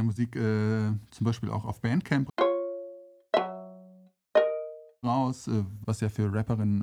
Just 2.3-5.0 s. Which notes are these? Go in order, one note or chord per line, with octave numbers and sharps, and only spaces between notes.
F4 C#5
F#3 E5
A#4 D#5